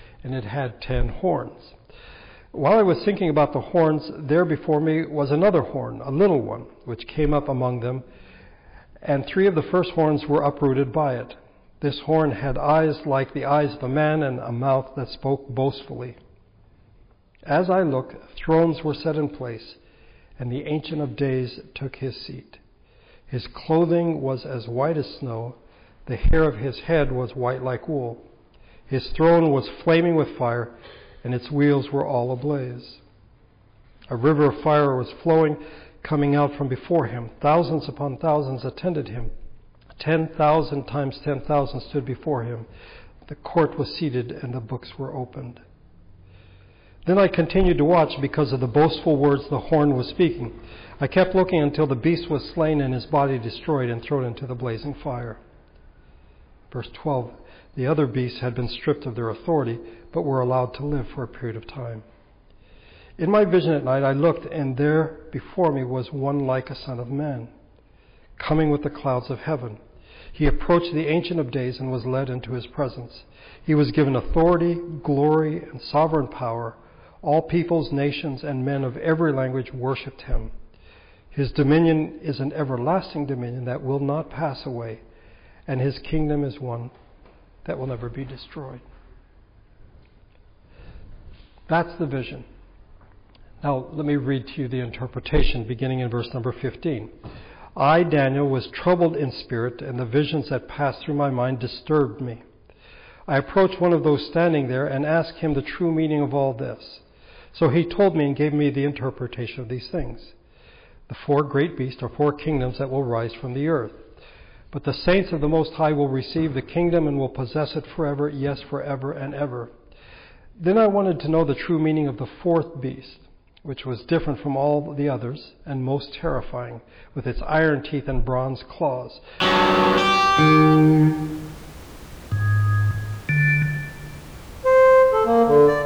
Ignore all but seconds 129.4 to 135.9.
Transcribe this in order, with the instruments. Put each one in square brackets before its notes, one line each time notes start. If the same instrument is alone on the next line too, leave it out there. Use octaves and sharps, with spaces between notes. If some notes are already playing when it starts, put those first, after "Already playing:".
[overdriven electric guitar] G2 F#3
G4
[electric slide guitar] D#3
[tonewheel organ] G#2
D3
[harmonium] C5
A4
A#3
D3
D5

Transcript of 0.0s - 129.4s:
and it had ten horns. While I was thinking about the horns, there before me was another horn, a little one, which came up among them, and three of the first horns were uprooted by it. This horn had eyes like the eyes of a man and a mouth that spoke boastfully. As I looked, thrones were set in place, and the Ancient of Days took his seat. His clothing was as white as snow, the hair of his head was white like wool. His throne was flaming with fire, and its wheels were all ablaze. A river of fire was flowing, coming out from before him. Thousands upon thousands attended him. Ten thousand times ten thousand stood before him. The court was seated, and the books were opened. Then I continued to watch because of the boastful words the horn was speaking. I kept looking until the beast was slain and his body destroyed and thrown into the blazing fire. Verse 12 The other beasts had been stripped of their authority, but were allowed to live for a period of time. In my vision at night, I looked, and there before me was one like a son of man, coming with the clouds of heaven. He approached the Ancient of Days and was led into his presence. He was given authority, glory, and sovereign power all peoples, nations, and men of every language worshipped him. His dominion is an everlasting dominion that will not pass away, and his kingdom is one that will never be destroyed. That's the vision. Now, let me read to you the interpretation beginning in verse number 15. I, Daniel, was troubled in spirit, and the visions that passed through my mind disturbed me. I approached one of those standing there and asked him the true meaning of all this. So he told me and gave me the interpretation of these things. The four great beasts are four kingdoms that will rise from the earth. But the saints of the Most High will receive the kingdom and will possess it forever, yes, forever and ever. Then I wanted to know the true meaning of the fourth beast, which was different from all the others and most terrifying, with its iron teeth and bronze claws,